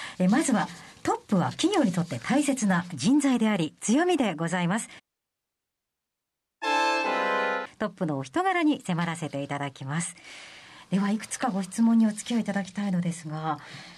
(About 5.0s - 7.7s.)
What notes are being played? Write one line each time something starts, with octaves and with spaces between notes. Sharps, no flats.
D4 E4 A4 C5 G#5 A5
G3 G#3 C4 F4 A4 B4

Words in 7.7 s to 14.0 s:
トップのお人柄に迫らせていただきます。では、いくつかご質問にお付き合いいただきたいのですが、